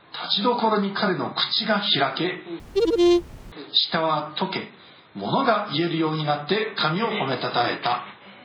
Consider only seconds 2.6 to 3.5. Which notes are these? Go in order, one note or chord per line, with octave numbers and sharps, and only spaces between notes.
G4
A#4
E4
A#4
F4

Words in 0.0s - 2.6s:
立ちどころに彼の口が開け